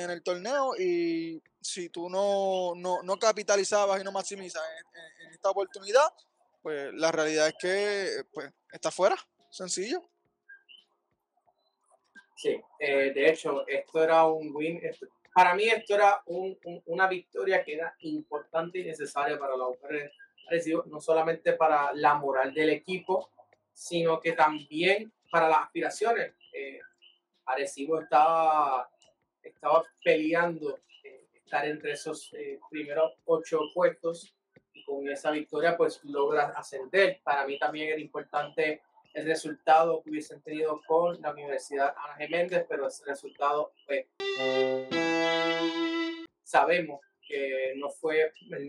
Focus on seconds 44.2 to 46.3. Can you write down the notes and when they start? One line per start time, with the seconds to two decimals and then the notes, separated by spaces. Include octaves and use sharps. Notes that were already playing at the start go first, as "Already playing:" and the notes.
Already playing: G4
44.38 C3
44.92 E3 E4